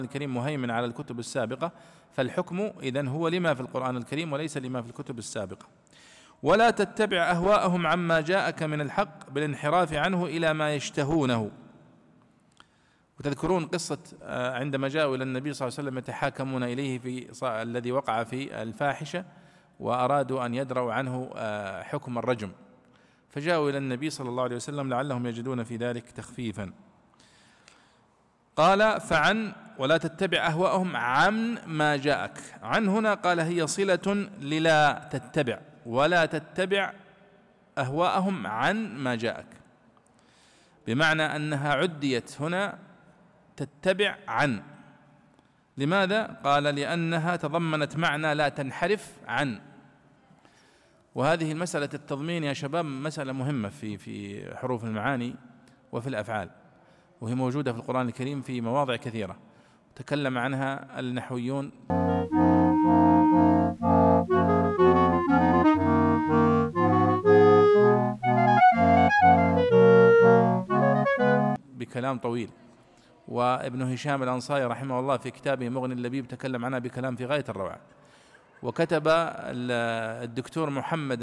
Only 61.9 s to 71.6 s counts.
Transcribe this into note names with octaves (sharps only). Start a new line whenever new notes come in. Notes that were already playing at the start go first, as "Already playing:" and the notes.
Already playing: F#2 F3 B3
A#4
F#2 F3 B3 D#4
F#2 F3 A#3
F#2 F3 A#3
F#2 F3 A#3
F#2 F3 A#3 F#4
G#4
G#4
F2 F3 B3 F#4
F#4
F4
F2 F3 B3 C#4
D#4
F4
D#4
F#2 D#3 A#3 D#4
F#2 D#3 A#3
G#2 F3 B3 F4
F#4
F#4
G#2 F3 B3 G#4
B2 G#3 B3
B2 G#3 B3 F#5
F5
G#5
F5
F#5
F#2 F3 A#3 F5
F5
F#5
G#5
F#2 F3 A#3 F#5
F5
B4
B2 F#3 A#3 A#4
B2 F#3 A#3
C#3 G#3 B3 F#4
C#5
D#5
C#5
C#3 G#3 B3 B4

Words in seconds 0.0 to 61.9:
الكريم مهيمن على الكتب السابقة فالحكم اذا هو لما في القرآن الكريم وليس لما في الكتب السابقة. ولا تتبع أهواءهم عما جاءك من الحق بالانحراف عنه إلى ما يشتهونه. وتذكرون قصة آه، عندما جاءوا إلى النبي صلى الله عليه وسلم يتحاكمون إليه في الذي وقع في الفاحشة وأرادوا أن يدروا عنه آه، حكم الرجم. فجاءوا إلى النبي صلى الله عليه وسلم لعلهم يجدون في ذلك تخفيفا. قال فعن ولا تتبع أهواءهم عن ما جاءك. عن هنا قال هي صلة للا تتبع ولا تتبع أهواءهم عن ما جاءك. بمعنى أنها عديت هنا تتبع عن. لماذا؟ قال لأنها تضمنت معنى لا تنحرف عن. وهذه المسألة التضمين يا شباب مسألة مهمة في في حروف المعاني وفي الأفعال. وهي موجودة في القرآن الكريم في مواضع كثيرة. تكلم عنها النحويون